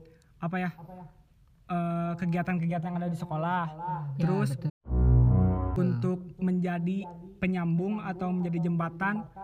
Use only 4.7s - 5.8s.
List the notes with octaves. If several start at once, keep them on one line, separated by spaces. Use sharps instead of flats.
B1
F#2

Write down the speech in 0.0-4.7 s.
apa ya? eh, kegiatan-kegiatan yang ada di sekolah. Ya, Terus betul.